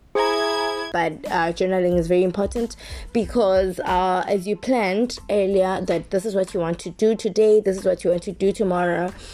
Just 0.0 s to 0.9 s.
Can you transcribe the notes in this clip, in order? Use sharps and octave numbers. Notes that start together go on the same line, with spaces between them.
E4 G#4 C5 G#5 A#5 G#6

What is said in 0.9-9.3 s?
but uh, journaling is very important because uh, as you planned earlier that this is what you want to do today, this is what you want to do tomorrow,